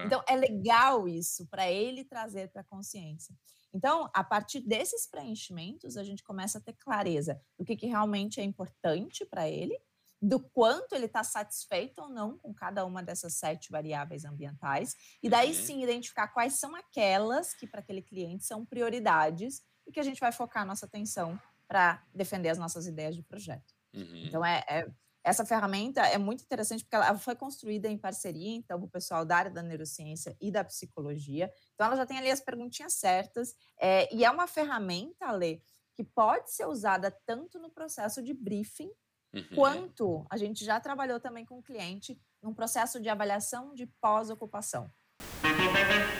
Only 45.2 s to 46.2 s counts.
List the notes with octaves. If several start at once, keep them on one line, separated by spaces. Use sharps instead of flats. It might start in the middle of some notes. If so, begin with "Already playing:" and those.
D#3
F#3
G3
G#3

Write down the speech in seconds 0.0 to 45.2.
Então, é legal isso para ele trazer para a consciência. Então, a partir desses preenchimentos, a gente começa a ter clareza do que, que realmente é importante para ele, do quanto ele está satisfeito ou não com cada uma dessas sete variáveis ambientais, e daí uhum. sim identificar quais são aquelas que para aquele cliente são prioridades e que a gente vai focar nossa atenção para defender as nossas ideias de projeto. Uhum. Então, é, é, essa ferramenta é muito interessante porque ela foi construída em parceria, então, com o pessoal da área da neurociência e da psicologia. Então, ela já tem ali as perguntinhas certas, é, e é uma ferramenta, Lê, que pode ser usada tanto no processo de briefing, uhum. quanto a gente já trabalhou também com o cliente num processo de avaliação de pós-ocupação.